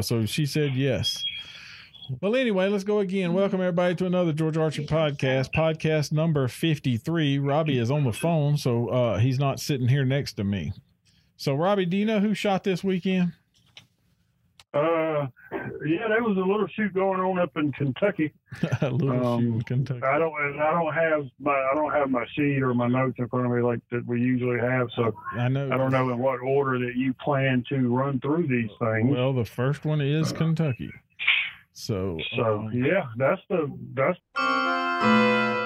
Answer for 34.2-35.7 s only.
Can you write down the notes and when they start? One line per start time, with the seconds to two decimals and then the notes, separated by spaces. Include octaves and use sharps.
34.36 F#2 C4 C#6 D6 F6
34.65 F4 C5
35.01 B2 A3 G#4 B4 D6 E6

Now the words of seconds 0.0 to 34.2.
so she said yes. Well, anyway, let's go again. Welcome everybody to another Georgia Archery podcast, podcast number fifty-three. Robbie is on the phone, so uh, he's not sitting here next to me. So, Robbie, do you know who shot this weekend? uh, yeah, there was a little shoot going on up in Kentucky. A little Um, shoot in Kentucky. I don't, and I don't have my, I don't have my sheet or my notes in front of me like that we usually have. So I know. I don't know in what order that you plan to run through these things. Well, the first one is Kentucky. So, so um, yeah, that's the that's